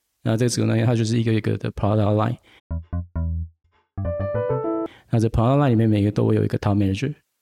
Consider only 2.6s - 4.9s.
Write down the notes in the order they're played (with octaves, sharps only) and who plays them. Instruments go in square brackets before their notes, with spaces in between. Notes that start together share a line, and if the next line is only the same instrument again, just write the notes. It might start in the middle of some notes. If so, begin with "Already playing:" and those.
[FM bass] E2
F2
E2
G2
[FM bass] F2 [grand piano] D5
[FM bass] G2 [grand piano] D5
[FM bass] A2 [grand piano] B4
[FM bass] C3 [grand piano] A4
[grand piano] E4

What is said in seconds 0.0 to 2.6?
那这个子公司单位它就是一个一个的 product line，